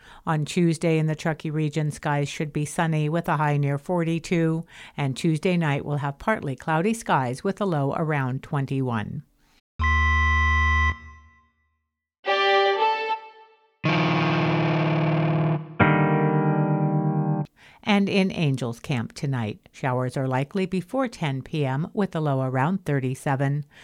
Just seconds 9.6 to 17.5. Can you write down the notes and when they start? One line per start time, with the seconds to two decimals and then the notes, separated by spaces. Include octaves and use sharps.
9.79 D#2 C6 B6
12.27 G4 D5
12.80 A4
13.85 D#3 F3
15.80 D3 D#3 G3 A#3